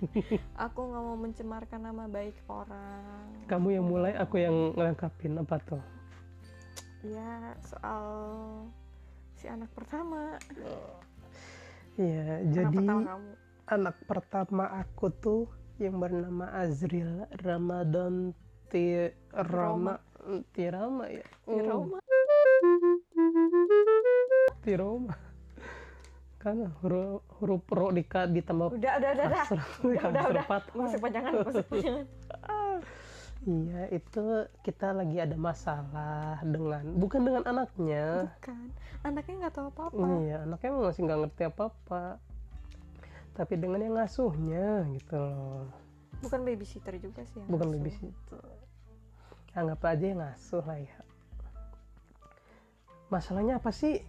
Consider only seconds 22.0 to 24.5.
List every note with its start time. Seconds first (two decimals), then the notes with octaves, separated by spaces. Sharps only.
22.10 C5
22.28 D5
22.45 C5
22.63 F4
22.81 F4
23.16 E4
23.34 E4
23.51 F4
23.69 G#4
23.86 A4
24.04 B4
24.31 C5